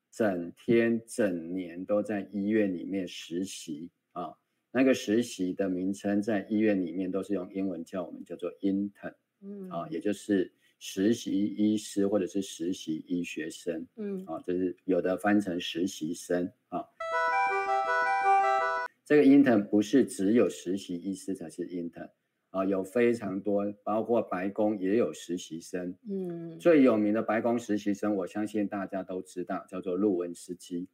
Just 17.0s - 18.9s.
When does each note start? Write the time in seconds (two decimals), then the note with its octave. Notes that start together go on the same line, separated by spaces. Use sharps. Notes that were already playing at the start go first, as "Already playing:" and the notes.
Already playing: E5
17.13 B4
17.32 G5
17.50 G4
17.68 E5
17.87 B4
18.05 G5
18.24 G4
18.43 E5
18.61 B4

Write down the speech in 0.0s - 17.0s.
整天整年都在医院里面实习啊，那个实习的名称在医院里面都是用英文叫我们叫做 intern，嗯啊，也就是实习医师或者是实习医学生，嗯啊，就是有的翻成实习生啊，